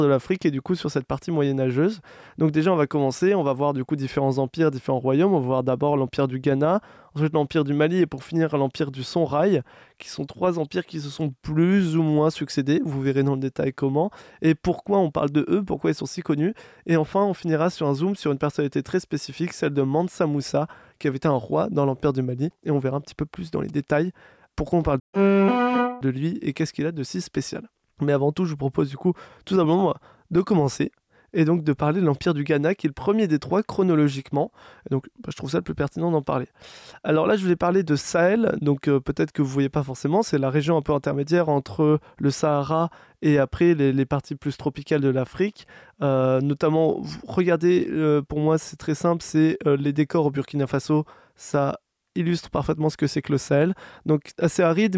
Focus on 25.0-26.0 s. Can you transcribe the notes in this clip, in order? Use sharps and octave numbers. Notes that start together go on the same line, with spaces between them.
G3
B3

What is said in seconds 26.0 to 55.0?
de lui et qu'est-ce qu'il a de si spécial. Mais avant tout, je vous propose du coup tout simplement de commencer et donc de parler de l'Empire du Ghana, qui est le premier des trois chronologiquement. Donc, bah, je trouve ça le plus pertinent d'en parler. Alors là, je voulais parler de Sahel, donc euh, peut-être que vous voyez pas forcément, c'est la région un peu intermédiaire entre le Sahara et après les, parties plus tropicales de l'Afrique. Euh, notamment, regardez, euh, pour moi, c'est très simple, c'est les décors au Burkina Faso. Ça illustre parfaitement ce que c'est que le Sahel. Donc assez aride,